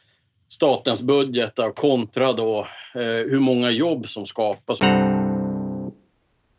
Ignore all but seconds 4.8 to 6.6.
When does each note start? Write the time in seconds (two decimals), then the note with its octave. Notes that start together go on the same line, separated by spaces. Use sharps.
4.81 C2 G2 C4 A4 F#5 A#5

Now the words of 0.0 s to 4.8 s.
statens budget kontra då eh, hur många jobb som skapas.